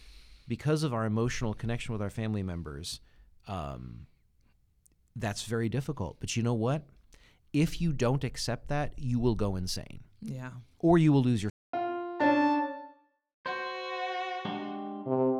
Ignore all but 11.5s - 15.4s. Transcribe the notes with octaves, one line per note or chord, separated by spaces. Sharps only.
F4
C#4 D4 A5
F#4 C5
G#3 D4 G4
C3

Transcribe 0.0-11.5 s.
because of our emotional connection with our family members, um, that's very difficult. But you know what? If you don't accept that, you will go insane yeah or you will lose your